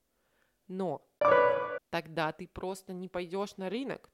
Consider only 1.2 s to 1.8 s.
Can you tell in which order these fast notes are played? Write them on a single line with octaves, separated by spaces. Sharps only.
D5 D6 C#5 B4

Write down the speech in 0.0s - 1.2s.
Но